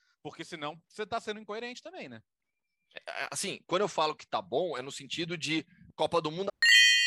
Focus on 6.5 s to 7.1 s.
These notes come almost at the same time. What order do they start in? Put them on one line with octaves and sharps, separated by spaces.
A#6 F7 B6 G7 D#7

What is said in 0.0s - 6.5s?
porque senão você está sendo incoerente também, né? É, assim, quando eu falo que tá bom, é no sentido de Copa do Mundo